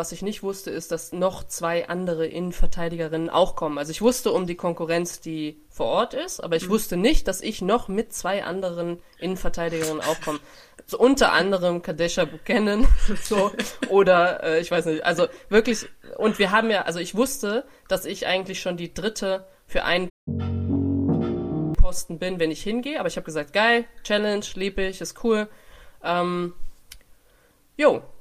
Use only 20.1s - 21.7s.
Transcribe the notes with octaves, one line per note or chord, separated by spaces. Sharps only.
F#1
F#2 C#3
A#1
D#3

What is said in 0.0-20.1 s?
Was ich nicht wusste, ist, dass noch zwei andere Innenverteidigerinnen auch kommen. Also ich wusste um die Konkurrenz, die vor Ort ist, aber ich wusste nicht, dass ich noch mit zwei anderen Innenverteidigerinnen auch komme. So unter anderem Kadesha Buchanan, so oder äh, ich weiß nicht. Also wirklich. Und wir haben ja, also ich wusste, dass ich eigentlich schon die dritte für einen